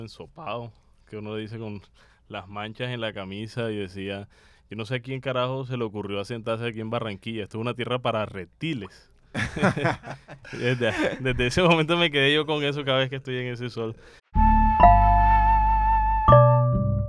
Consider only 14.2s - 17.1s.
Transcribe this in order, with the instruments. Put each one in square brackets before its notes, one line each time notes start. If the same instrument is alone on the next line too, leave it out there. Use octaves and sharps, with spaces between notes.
[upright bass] D1 [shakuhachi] A5
[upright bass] G1 D#4 [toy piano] F5 B5
[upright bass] B2 [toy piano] D5 D6
[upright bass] C2 G#2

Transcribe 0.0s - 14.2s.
ensopado. que uno dice con las manchas en la camisa y decía, yo no sé a quién carajo se le ocurrió asentarse aquí en Barranquilla, esto es una tierra para reptiles. desde, ese momento me quedé yo con eso cada vez que estoy en ese sol.